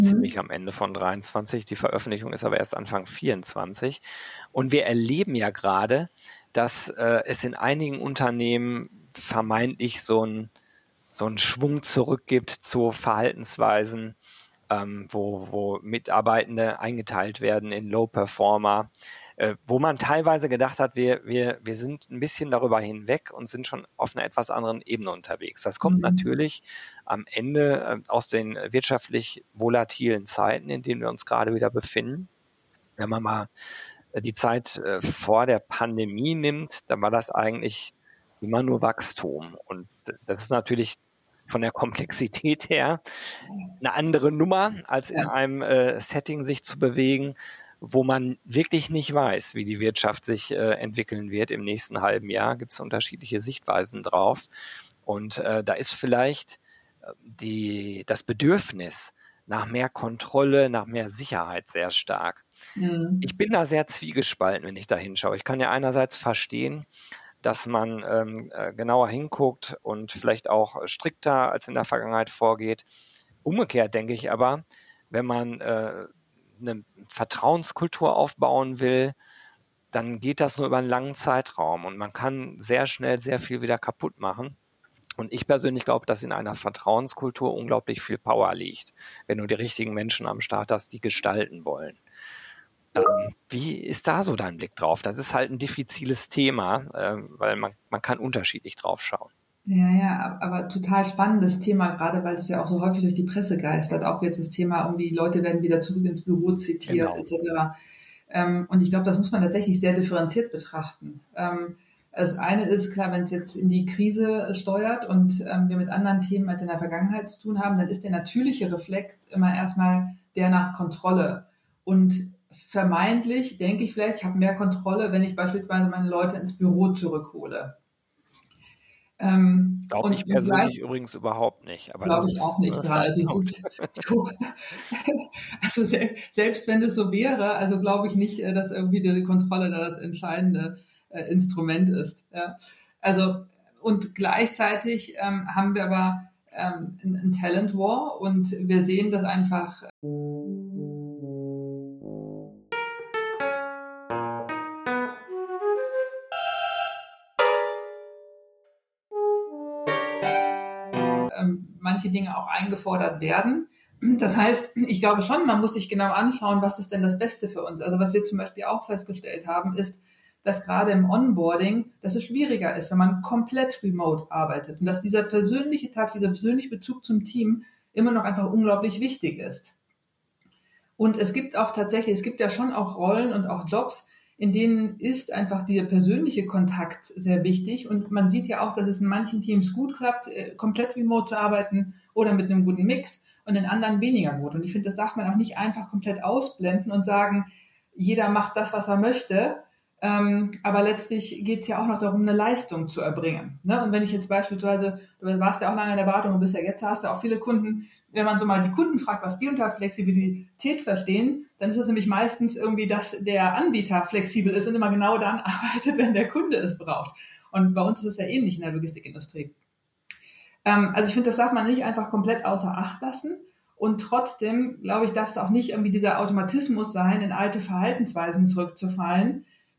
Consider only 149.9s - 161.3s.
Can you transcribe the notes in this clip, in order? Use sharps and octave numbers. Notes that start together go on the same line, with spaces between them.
D3
G3
D3
C#3
G#1
A#4
A4
C#4
A#2
D#4
B3
F#4
F#4
G#4
C5
C5
E5 F5 G5
G#4 A#4 B4 D5
G#4
D4
G4 A#4 C#5
G3 F#5 G5
B2 F3 G3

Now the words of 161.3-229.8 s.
ähm, manche Dinge auch eingefordert werden, Das heißt, ich glaube schon, man muss sich genau anschauen, was ist denn das Beste für uns. Also was wir zum Beispiel auch festgestellt haben, ist, dass gerade im Onboarding, dass es schwieriger ist, wenn man komplett remote arbeitet und dass dieser persönliche Tag, dieser persönliche Bezug zum Team immer noch einfach unglaublich wichtig ist. Und es gibt auch tatsächlich, es gibt ja schon auch Rollen und auch Jobs, in denen ist einfach dieser persönliche Kontakt sehr wichtig. Und man sieht ja auch, dass es in manchen Teams gut klappt, äh, komplett remote zu arbeiten oder mit einem guten Mix und in anderen weniger gut. Und ich finde, das darf man auch nicht einfach komplett ausblenden und sagen, jeder macht das, was er möchte. Ähm, aber letztlich geht es ja auch noch darum, eine Leistung zu erbringen. Ne? Und wenn ich jetzt beispielsweise, du warst ja auch lange in der Beratung und bist ja jetzt, hast du auch viele Kunden, wenn man so mal die Kunden fragt, was die unter Flexibilität verstehen, dann ist es nämlich meistens irgendwie, dass der Anbieter flexibel ist und immer genau dann arbeitet, wenn der Kunde es braucht. Und bei uns ist es ja ähnlich in der Logistikindustrie. Ähm, also ich finde, das darf man nicht einfach komplett außer Acht lassen. Und trotzdem, glaube ich, darf es auch nicht irgendwie dieser Automatismus sein, in alte Verhaltensweisen zurückzufallen.